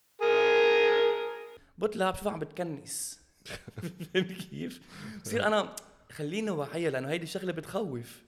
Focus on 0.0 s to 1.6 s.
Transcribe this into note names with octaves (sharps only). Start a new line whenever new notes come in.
G#4 A#4